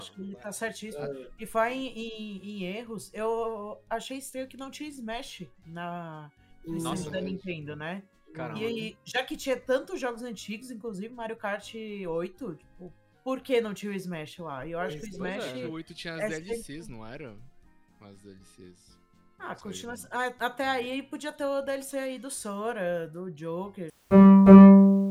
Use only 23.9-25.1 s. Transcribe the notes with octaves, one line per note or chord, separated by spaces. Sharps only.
G3
G3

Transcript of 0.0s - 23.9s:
acho que ele tá certíssimo. É, E foi em, em- em erros. Eu achei estranho que não tinha Smash na Nossa, da. Nintendo, né? Caramba. E aí, já que tinha tantos jogos antigos, inclusive Mario Kart 8, tipo, por que não tinha o Smash lá? E eu acho que o Pois Smash. Que o 8 tinha as é DLCs, não era? As DLCs. Ah, Isso aí, continua. Até aí podia ter o DLC aí do Sora, do Joker.